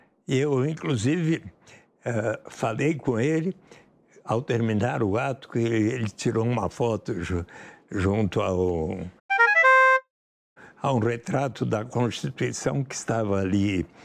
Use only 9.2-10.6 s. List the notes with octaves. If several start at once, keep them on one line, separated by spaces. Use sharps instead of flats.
G5
A#4
G#5
E5
C5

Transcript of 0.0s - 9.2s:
eu inclusive uh, falei com ele, ao terminar o ato, que ele tirou uma foto junto ao,